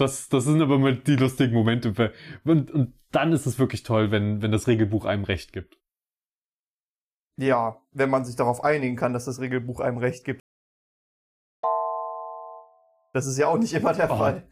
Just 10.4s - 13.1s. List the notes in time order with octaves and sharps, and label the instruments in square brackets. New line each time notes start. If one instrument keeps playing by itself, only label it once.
[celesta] A#4 E5 F#5 A5 C6